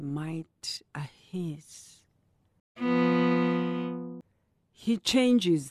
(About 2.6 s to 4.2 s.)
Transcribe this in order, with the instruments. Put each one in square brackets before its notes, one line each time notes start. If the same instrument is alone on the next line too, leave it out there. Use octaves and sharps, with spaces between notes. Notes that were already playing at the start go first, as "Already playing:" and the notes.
[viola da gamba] F3 B3